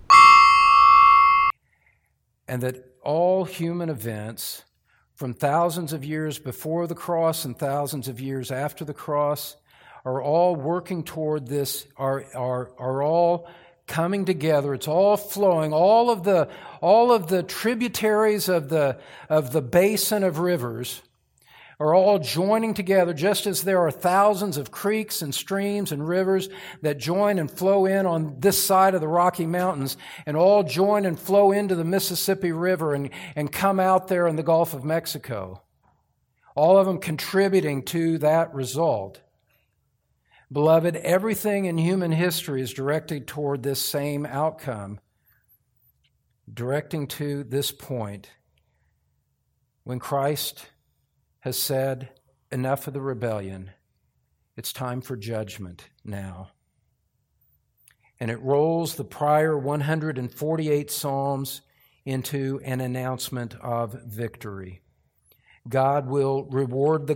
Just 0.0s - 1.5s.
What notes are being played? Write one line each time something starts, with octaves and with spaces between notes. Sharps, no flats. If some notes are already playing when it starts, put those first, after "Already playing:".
C#6 D6 E6 C7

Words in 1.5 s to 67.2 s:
And that all human events, from thousands of years before the cross and thousands of years after the cross, are all working toward this, are, are, are all coming together. It's all flowing. All of the, all of the tributaries of the, of the basin of rivers are all joining together, just as there are thousands of creeks and streams and rivers that join and flow in on this side of the Rocky Mountains, and all join and flow into the Mississippi River and, and come out there in the Gulf of Mexico. All of them contributing to that result. Beloved, everything in human history is directed toward this same outcome, directing to this point. When Christ has said, Enough of the rebellion. It's time for judgment now. And it rolls the prior 148 Psalms into an announcement of victory. God will reward the